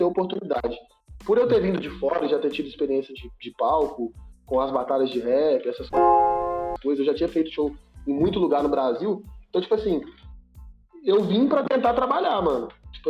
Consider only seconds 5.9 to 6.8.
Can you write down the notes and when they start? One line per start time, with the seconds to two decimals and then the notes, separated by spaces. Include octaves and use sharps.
5.93 F4 G#4 C5 G#5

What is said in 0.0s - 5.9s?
oportunidade. Por eu ter vindo de fora e já ter tido experiência de, de palco, com as batalhas de rap, essas